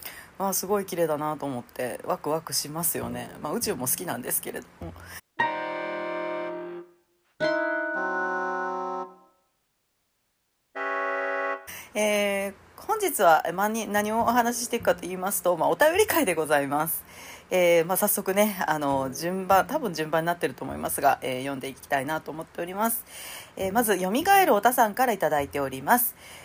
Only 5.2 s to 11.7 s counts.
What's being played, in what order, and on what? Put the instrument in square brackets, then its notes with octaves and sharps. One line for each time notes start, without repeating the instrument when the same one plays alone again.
[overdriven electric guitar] F3 G4 [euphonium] D#4 [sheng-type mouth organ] C5 D5 F#5 [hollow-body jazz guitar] A#5
[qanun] D#4 E4 C6 [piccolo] F#6
[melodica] F#3 C4
[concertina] C#4 G4 B4 C#5 D#5 E5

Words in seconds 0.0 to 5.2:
あすごい綺麗だなと思ってワクワクしますよね、まあ、宇宙も好きなんですけれども、